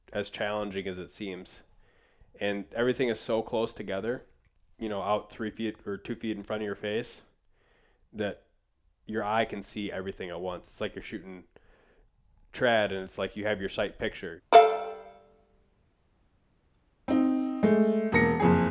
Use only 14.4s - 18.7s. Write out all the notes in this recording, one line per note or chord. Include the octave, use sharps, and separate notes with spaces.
G3 A4 F5
C4 D#4
G#3 A3
E1 A#3 A#6 C#7
F#1 F2 G#4